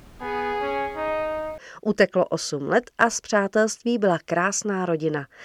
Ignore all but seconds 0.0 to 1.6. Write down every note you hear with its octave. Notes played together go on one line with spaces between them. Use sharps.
B3 G#4
C#4
D#4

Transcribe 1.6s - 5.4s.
Uteklo 8 let a z přátelství byla krásná rodina.